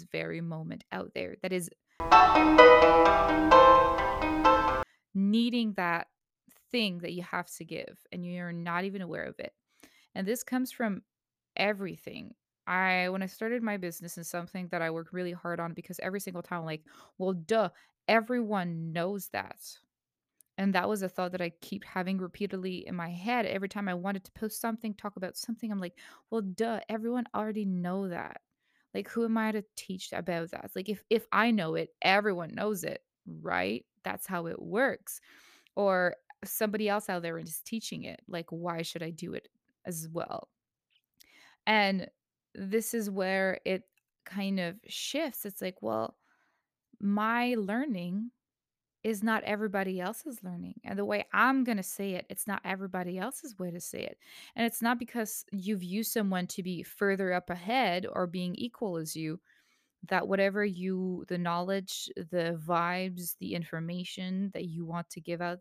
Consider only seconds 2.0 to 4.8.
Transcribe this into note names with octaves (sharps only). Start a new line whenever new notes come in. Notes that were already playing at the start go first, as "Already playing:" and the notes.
Already playing: E3
G3 F#4 A4
D#4
E3 B4 D#5
E3
G3
D#4
E3 A4 C5
E3
G3
D#4
C3 A4 C5
C3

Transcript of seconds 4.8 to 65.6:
needing that thing that you have to give and you're not even aware of it. And this comes from everything. I when I started my business and something that I work really hard on because every single time I'm like, well, duh, everyone knows that. And that was a thought that I keep having repeatedly in my head every time I wanted to post something, talk about something. I'm like, well, duh, everyone already know that. Like, who am I to teach about that? Like, if if I know it, everyone knows it, right? That's how it works. Or somebody else out there is teaching it. Like, why should I do it as well? And this is where it kind of shifts. It's like, well, my learning is not everybody else's learning. And the way I'm going to say it, it's not everybody else's way to say it. And it's not because you view someone to be further up ahead or being equal as you that whatever you, the knowledge, the vibes, the information that you want to give out